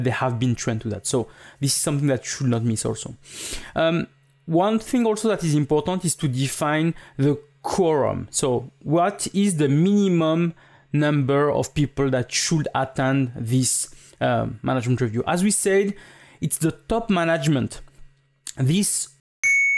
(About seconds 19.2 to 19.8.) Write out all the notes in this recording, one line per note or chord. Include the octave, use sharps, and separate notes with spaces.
C#7